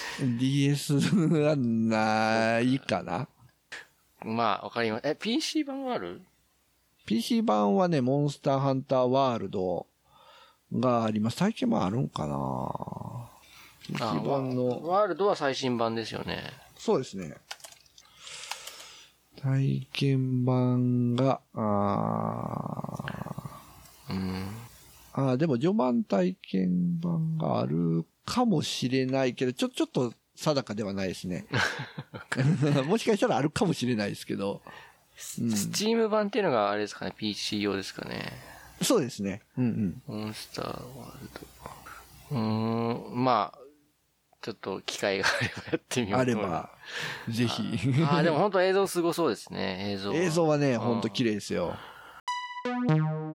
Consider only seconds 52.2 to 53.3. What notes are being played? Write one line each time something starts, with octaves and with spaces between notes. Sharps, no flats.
B5
B3
D#3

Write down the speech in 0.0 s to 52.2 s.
DS はないかな まあ、わかります。え、PC 版はある ?PC 版はね、モンスターハンターワールド があります。最近もあるんかな ?PC あ版の、ワールドは最新版ですよね。そうですね。体験版が、あーうん。あー、でも序盤体験版があるかもしれないけど、ちょ、ちょっと定かではないですね。もしかしたらあるかもしれないですけど。うん スチーム版っていうのがあれですかね ?PC 用ですかね。そうですね。うんうん。モンスターワールド。うーん、まあ、ちょっと機会があればやってみようあれば、ぜひ。ああ、でも本当映像すごそうですね、映像は。映像はね、ほんと麗。綺麗ですよ。